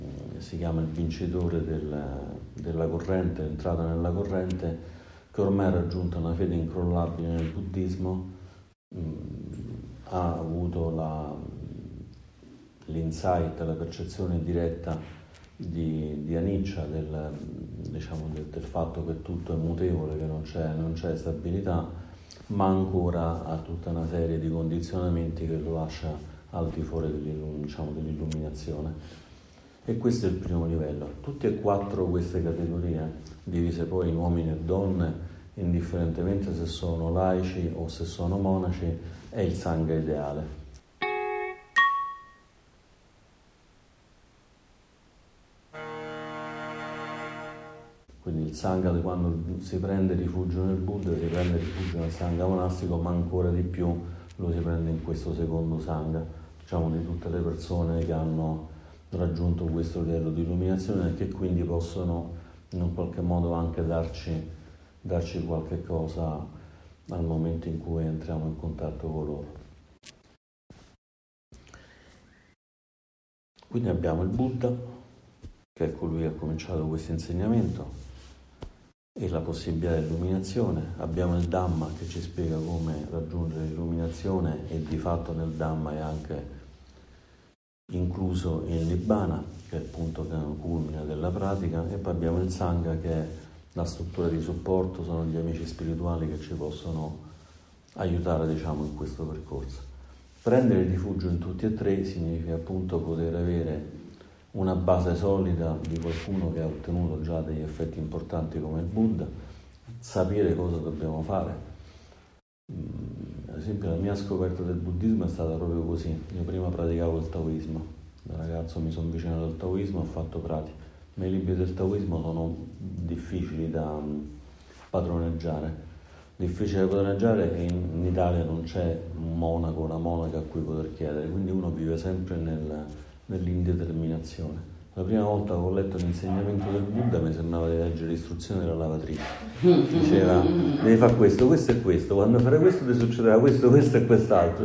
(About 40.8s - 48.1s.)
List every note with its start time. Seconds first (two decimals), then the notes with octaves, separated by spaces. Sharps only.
41.02 F#4 G#4
41.76 C#6 A#6
45.74 A#2 D#3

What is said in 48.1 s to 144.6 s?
Quindi il Sangha quando si prende rifugio nel Buddha, si prende rifugio nel Sangha monastico, ma ancora di più lo si prende in questo secondo Sangha, diciamo di tutte le persone che hanno raggiunto questo livello di illuminazione e che quindi possono in un qualche modo anche darci, darci qualche cosa al momento in cui entriamo in contatto con loro. Quindi abbiamo il Buddha, che è colui che ha cominciato questo insegnamento, e la possibilità di illuminazione. Abbiamo il Dhamma che ci spiega come raggiungere l'illuminazione e di fatto nel Dhamma è anche incluso il Nibbana, che è il punto culmine della pratica, e poi abbiamo il Sangha che è la struttura di supporto, sono gli amici spirituali che ci possono aiutare diciamo, in questo percorso. Prendere rifugio in tutti e tre significa appunto poter avere una base solida di qualcuno che ha ottenuto già degli effetti importanti come il Buddha, sapere cosa dobbiamo fare. Mm, ad esempio la mia scoperta del buddismo è stata proprio così. Io prima praticavo il taoismo, da ragazzo mi sono avvicinato al taoismo e ho fatto pratica. Ma i libri del taoismo sono difficili da mm, padroneggiare. Difficile da padroneggiare e in, Italia non c'è un monaco una monaca a cui poter chiedere, quindi uno vive sempre nel, nell'indeterminazione. La prima volta che ho letto l'insegnamento del Buddha mi sembrava di leggere l'istruzione della lavatrice. Diceva, devi fare questo, questo e questo, quando farai questo ti succederà questo, questo e quest'altro.